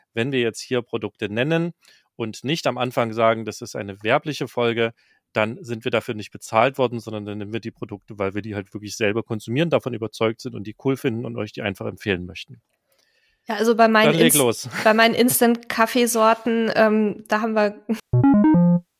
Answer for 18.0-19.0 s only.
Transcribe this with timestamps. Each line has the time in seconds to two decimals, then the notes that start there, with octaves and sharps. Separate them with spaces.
18.13 B2
18.23 C#4
18.34 G#3
18.44 D#4
18.54 F3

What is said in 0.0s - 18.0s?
wenn wir jetzt hier Produkte nennen, und nicht am Anfang sagen, das ist eine werbliche Folge, dann sind wir dafür nicht bezahlt worden, sondern dann nehmen wir die Produkte, weil wir die halt wirklich selber konsumieren, davon überzeugt sind und die cool finden und euch die einfach empfehlen möchten. Ja, also bei meinen, Inst bei meinen Instant-Kaffeesorten, ähm, da haben wir